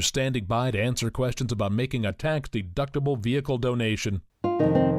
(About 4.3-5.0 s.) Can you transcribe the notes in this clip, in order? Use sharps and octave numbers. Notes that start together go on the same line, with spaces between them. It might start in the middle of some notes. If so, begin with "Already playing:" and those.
F4
F2 C3 D#3 D#4
C4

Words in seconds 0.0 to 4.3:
standing by to answer questions about making a tax deductible vehicle donation.